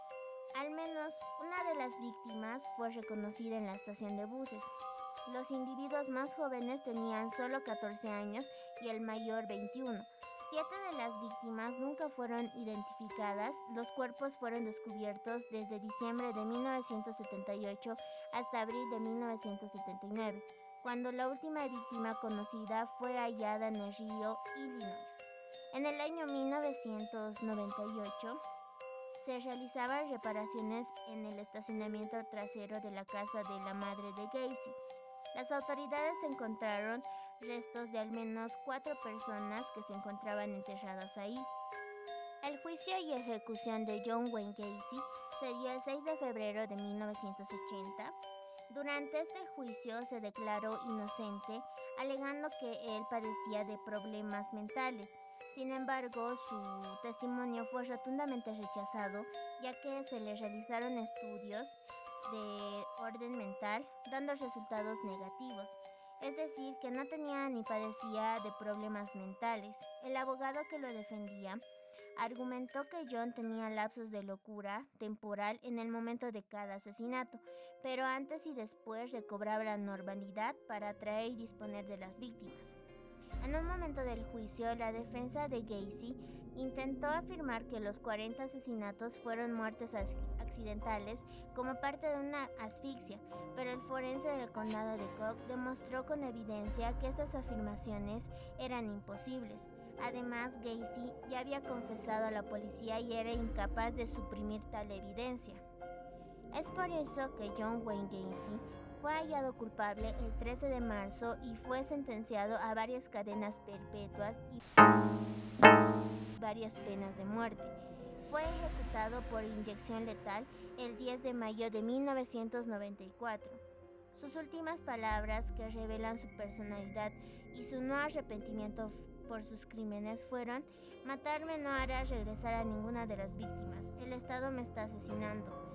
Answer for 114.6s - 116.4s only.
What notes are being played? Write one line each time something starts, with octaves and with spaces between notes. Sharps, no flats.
A2 G#3 D#4 A4
A2 G#3 D#4 A4